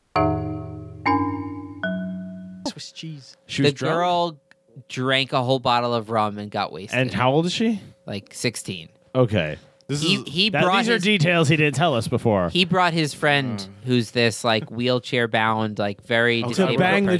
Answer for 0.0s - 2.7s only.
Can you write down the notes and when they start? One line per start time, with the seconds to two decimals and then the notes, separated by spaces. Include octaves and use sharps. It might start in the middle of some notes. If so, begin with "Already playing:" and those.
0.16 F2 A2 D#3 D#4 G#4 E5
1.06 G2 C#4 D4 A#4 G#5
1.83 F#3